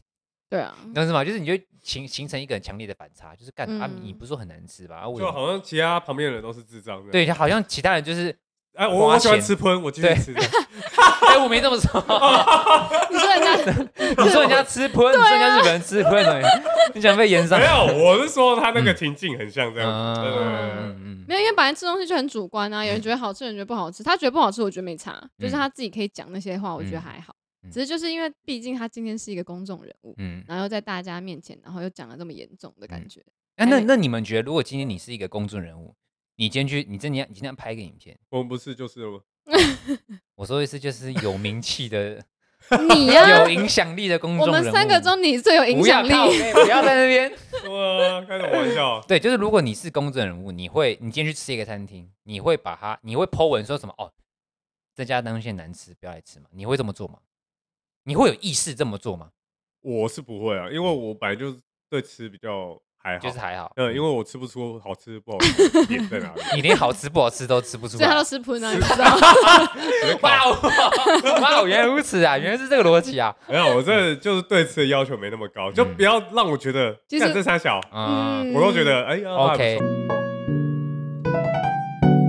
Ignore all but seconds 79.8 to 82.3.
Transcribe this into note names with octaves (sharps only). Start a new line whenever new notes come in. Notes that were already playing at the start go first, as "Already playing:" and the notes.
Already playing: B2 F#3 A#3 E4 C#5
C#5
D3 A#3 D4 G4 A#4
C#3 E3 G3 B4
E5
E5
F#5
G5
D3 F#3 B3 F#5